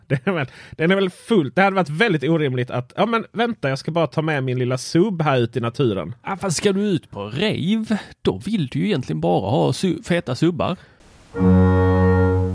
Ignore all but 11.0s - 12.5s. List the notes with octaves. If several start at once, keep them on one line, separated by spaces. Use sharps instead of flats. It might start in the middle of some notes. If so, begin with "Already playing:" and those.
F#2 C#4 A#4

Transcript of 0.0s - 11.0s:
Det är väl, den är väl fullt. Det hade varit väldigt orimligt att ja men vänta jag ska bara ta med min lilla sub här ut i naturen. Ja, fast ska du ut på rave, då vill du ju egentligen bara ha su- feta subbar.